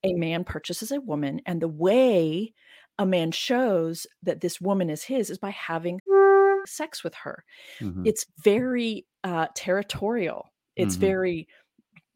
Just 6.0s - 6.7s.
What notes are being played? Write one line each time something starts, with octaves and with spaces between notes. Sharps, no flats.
G4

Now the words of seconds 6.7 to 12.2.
sex with her. Mhm. It's very uh, territorial. It's Mhm. very